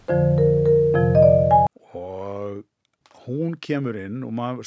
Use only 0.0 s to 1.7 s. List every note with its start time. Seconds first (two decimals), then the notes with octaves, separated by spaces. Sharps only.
0.08 F2 D3 F3 C5
0.38 A#4
0.66 A#4
0.94 F2 C3 F3
1.15 D#5
1.22 D5
1.51 G#5